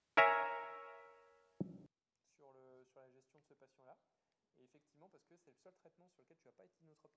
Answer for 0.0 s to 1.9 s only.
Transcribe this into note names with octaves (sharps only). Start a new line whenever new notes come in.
A#4 C#5 E5 G#5 A#5